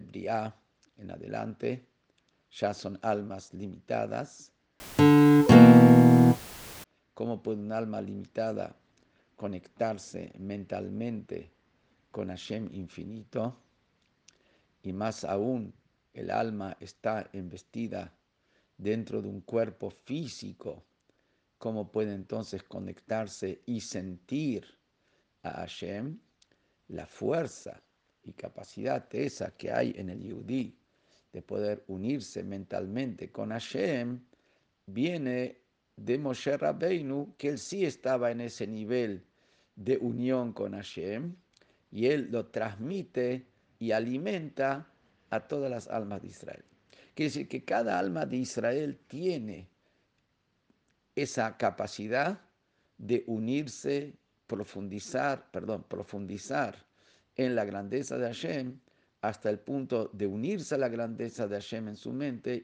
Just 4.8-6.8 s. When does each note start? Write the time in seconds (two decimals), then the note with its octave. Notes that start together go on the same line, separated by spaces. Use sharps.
4.99 D3
5.49 B2 E3 A#3 B3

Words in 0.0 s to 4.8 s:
Briah en adelante, ya son almas limitadas.